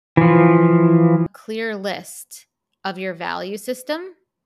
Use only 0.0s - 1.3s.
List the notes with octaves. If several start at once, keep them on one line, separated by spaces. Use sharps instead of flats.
E3 F3